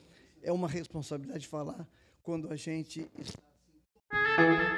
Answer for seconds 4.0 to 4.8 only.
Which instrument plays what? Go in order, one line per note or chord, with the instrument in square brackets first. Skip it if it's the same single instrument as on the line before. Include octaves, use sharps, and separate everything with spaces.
[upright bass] C#3 [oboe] G#4
[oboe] A4
[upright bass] E3 [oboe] G#4
[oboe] G#4
[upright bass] F#3
[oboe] A4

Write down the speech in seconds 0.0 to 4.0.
É uma responsabilidade falar quando a gente está